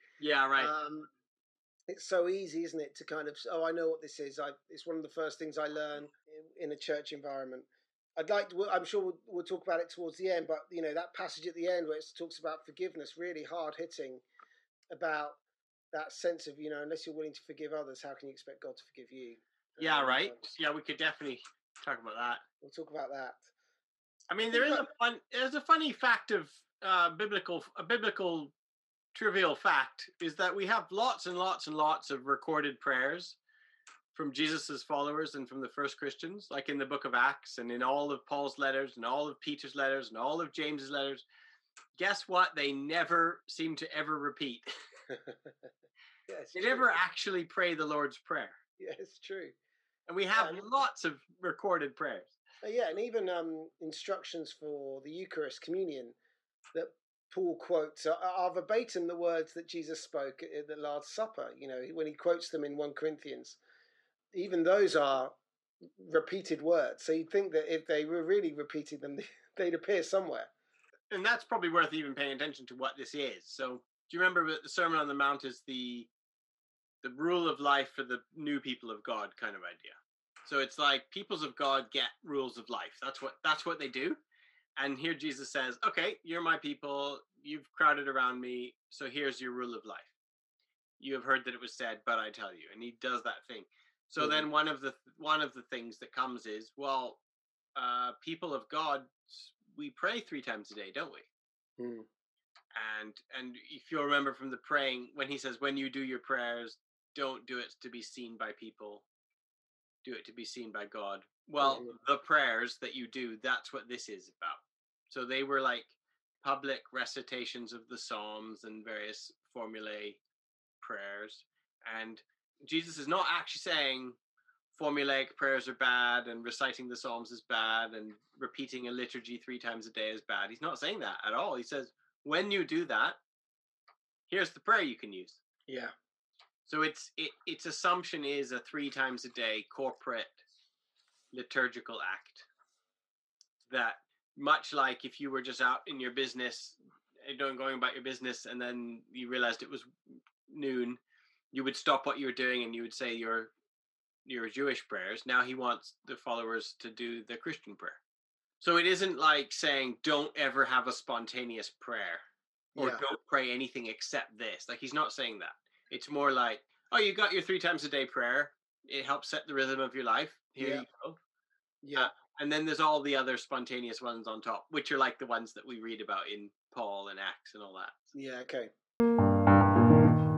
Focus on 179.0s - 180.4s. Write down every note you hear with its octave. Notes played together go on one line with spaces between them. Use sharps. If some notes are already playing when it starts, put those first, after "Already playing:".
Already playing: A#3
G2
G2
G2
A#2
D#3
D#3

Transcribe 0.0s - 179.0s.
Yeah, right. Um, it's so easy, isn't it, to kind of oh, I know what this is. I, it's one of the first things I learn in, in a church environment. I'd like to. I'm sure we'll, we'll, talk about it towards the end, but you know that passage at the end where it talks about forgiveness, really hard hitting, about that sense of you know unless you're willing to forgive others how can you expect god to forgive you? Yeah um, right? yeah we could definitely talk about that. We'll talk about that. I mean there is a fun there's a funny fact of uh, biblical a biblical trivial fact is that we have lots and lots and lots of recorded prayers from jesus's followers and from the first christians like in the book of acts and in all of paul's letters and all of peter's letters and all of james's letters guess what they never seem to ever repeat yes, they never actually pray the Lord's Prayer. Yeah, it's true. And we have yeah, lots of recorded prayers. Uh, yeah, and even um, instructions for the Eucharist communion that Paul quotes are, are, verbatim the words that Jesus spoke at the Last Supper. You know, when he quotes them in 1 Corinthians, even those are repeated words. So you'd think that if they were really repeating them, they'd appear somewhere. And that's probably worth even paying attention to what this is. So do you remember the Sermon on the Mount is the the rule of life for the new people of God kind of idea. So it's like peoples of God get rules of life. That's what that's what they do. And here Jesus says, "Okay, you're my people. You've crowded around me. So here's your rule of life. You have heard that it was said, but I tell you." And he does that thing. So Mhm. then one of the one of the things that comes is, well, uh, people of God, we pray three times a day, don't we? Hmm. and and if you'll remember from the praying when he says when you do your prayers don't do it to be seen by people do it to be seen by god well Mhm. the prayers that you do that's what this is about so they were like public recitations of the psalms and various formulae prayers and jesus is not actually saying formulaic prayers are bad and reciting the psalms is bad and repeating a liturgy three times a day is bad. He's not saying that at all. He says when you do that here's the prayer you can use. Yeah. so it's it, its assumption is a three times a day corporate liturgical act that much like if you were just out in your business eh, doing going about your business and then you realized it was noon you would stop what you were doing and you would say your your jewish prayers now he wants the followers to do the christian prayer so it isn't like saying don't ever have a spontaneous prayer or Yeah. don't pray anything except this like he's not saying that it's more like oh you got your three times a day prayer it helps set the rhythm of your life here Yeah. you go Yeah. and then there's all the other spontaneous ones on top, which are like the ones that we read about in Paul and Acts and all that. Yeah. Okay.